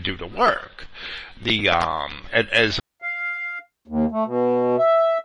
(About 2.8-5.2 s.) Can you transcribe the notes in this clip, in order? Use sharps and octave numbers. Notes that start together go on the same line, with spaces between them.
F5
D#2
A3
B2
E5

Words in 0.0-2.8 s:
do the work the um, as